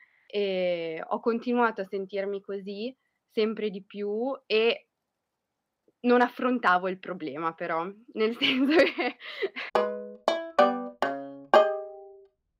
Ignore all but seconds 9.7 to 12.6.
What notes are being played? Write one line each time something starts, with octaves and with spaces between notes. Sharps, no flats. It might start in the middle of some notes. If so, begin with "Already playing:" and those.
G#3 B4
E4
G3 B3 D5
C#3
G4 G#4 D#5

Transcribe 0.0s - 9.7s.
E ho continuato a sentirmi così sempre di più e non affrontavo il problema però, nel senso che